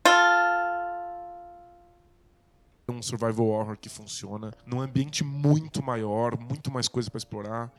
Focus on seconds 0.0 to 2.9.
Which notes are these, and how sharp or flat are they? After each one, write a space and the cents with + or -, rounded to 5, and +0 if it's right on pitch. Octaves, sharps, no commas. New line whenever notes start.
F4 +0 A4 +0